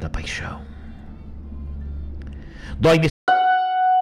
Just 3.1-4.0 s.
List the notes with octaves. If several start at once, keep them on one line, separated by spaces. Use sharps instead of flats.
F#5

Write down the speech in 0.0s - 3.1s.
da paixão. Dói-me